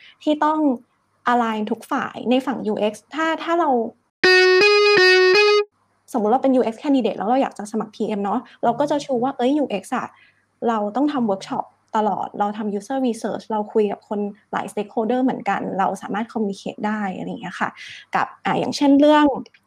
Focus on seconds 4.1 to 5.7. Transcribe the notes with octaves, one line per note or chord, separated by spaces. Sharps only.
F#4
G#4
F#4
G#4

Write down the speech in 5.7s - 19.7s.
สมมติเราเป็น UX candidate แล้วเราอยากจะสมัคร PM เนาะเราก็จะชูว่าเอ้ย UX อะ เราต้องทำเวิร์กช็อป ตลอดเราทำ user research เราคุยกับคน หลาย stakeholder เหมือนกัน เราสามารถ communicate ได้อะไรอย่างเงี้ยค่ะ กับอ่าอย่างเช่นเรื่อง